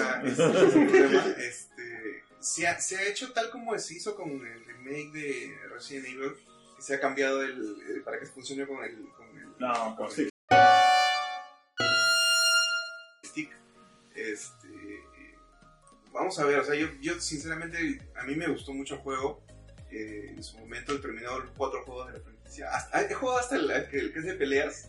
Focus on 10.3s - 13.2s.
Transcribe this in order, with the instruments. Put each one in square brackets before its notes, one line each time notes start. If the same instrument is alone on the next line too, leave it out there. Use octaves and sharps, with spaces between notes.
[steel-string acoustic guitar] C#4 F#5 [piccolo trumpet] D5
[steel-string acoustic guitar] E5 [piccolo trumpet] F6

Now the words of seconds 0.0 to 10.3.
sea, este, ese es el problema. Este, se, ha, se ha hecho tal como se hizo con el remake de Resident Evil, se ha cambiado el, para que funcione con el, con el, No, con con el